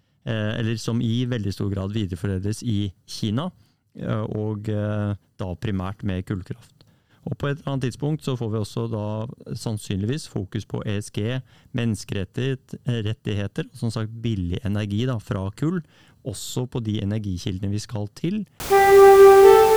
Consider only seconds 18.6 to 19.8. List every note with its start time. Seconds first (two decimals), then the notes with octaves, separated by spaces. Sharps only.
18.70 G4
18.95 G4
19.18 G4
19.43 A4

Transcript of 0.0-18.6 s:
eh, eller som i veldig stor grad videreforedles i Kina. Eh, og eh, da primært med kullkraft. Og På et eller annet tidspunkt så får vi også da sannsynligvis fokus på ESG, menneskerettigheter og som sagt billig energi da, fra kull. Også på de energikildene vi skal til,